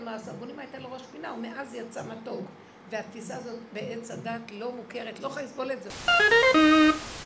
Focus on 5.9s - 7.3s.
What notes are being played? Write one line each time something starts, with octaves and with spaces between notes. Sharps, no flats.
F5
G#4
A#4
C5
D#4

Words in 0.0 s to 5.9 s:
מעשר, בונים הייתה לו ראש פינה, ומאז יצא מתוק. והתפיסה הזאת בעץ הדת לא מוכרת, לא יכולה לסבול את זה,